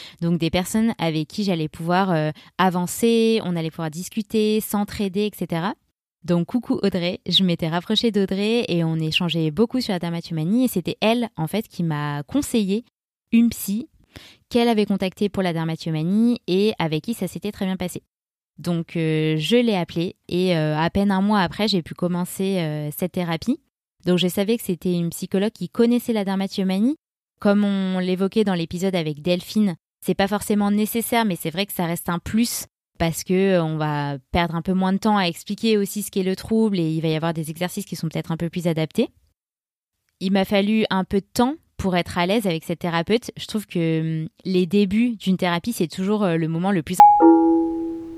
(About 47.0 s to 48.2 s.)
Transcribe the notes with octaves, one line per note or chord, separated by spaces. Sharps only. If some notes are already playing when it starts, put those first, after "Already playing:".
Already playing: G#5
E4 G#4 B4